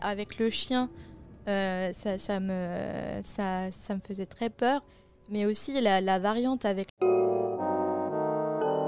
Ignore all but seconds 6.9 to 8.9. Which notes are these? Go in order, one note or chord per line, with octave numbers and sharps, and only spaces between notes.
A2 G3 A#3 F#4 F#5
G2 F#3 C4 D#4
D#3 A3 D#4
D#3 G3 C4 A4 A5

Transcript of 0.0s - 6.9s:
avec le chien, euh, ça, ça, me, ça, ça me faisait très peur. Mais aussi la, la variante avec